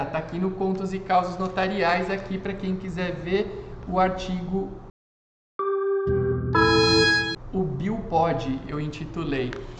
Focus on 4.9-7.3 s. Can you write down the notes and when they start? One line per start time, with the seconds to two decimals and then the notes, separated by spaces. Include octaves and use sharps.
5.59 G4
6.07 E1 C2 B2
6.55 E1 A1 F2 E4 A4 G#5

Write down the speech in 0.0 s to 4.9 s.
Está aqui no Contos e Causas Notariais, aqui para quem quiser ver o artigo